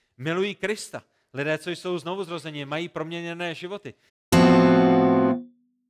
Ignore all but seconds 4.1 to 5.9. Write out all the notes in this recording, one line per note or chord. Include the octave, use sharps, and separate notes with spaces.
A2 F3 B3 C4 F#4